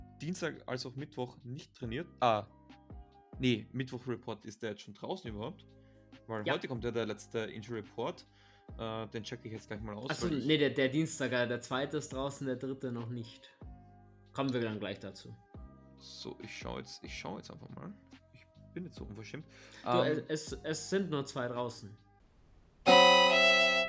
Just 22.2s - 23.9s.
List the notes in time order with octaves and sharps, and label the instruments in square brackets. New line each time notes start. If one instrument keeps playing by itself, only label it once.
[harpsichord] F#3 C4 [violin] B5 D#6
[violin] E5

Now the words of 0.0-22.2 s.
Dienstag als auch Mittwoch nicht trainiert. Ah, nee, Mittwoch-Report ist der jetzt schon draußen überhaupt. Weil ja. heute kommt ja der letzte Injury Report. Äh, den checke ich jetzt gleich mal aus. Achso, nee, der, der Dienstag, äh, der zweite ist draußen, der dritte noch nicht. Kommen wir dann gleich dazu. So, ich schaue jetzt, ich schaue jetzt einfach mal. Ich bin jetzt so unverschämt. Du, Ähm, es, es sind nur zwei draußen.